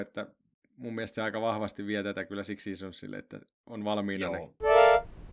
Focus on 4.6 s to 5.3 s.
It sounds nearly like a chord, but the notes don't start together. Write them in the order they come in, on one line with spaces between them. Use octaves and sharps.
A4 D5 E5 A#4 F5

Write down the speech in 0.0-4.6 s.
että mun mielestä se aika vahvasti vie tätä kyllä Six Seasonsille, että on valmiina Joo. ne